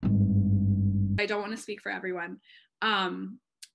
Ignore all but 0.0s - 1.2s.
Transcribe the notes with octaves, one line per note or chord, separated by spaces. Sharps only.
G#1 G2